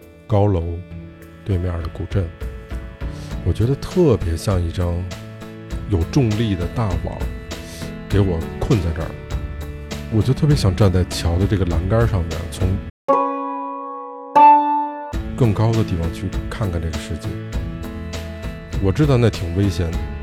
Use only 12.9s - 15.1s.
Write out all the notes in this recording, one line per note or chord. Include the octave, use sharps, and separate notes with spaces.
C#4 B4
D4 A5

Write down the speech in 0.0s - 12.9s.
高楼，对面的古镇，我觉得特别像一张有重力的大网，给我困在这儿。我就特别想站在桥的这个栏杆上面，从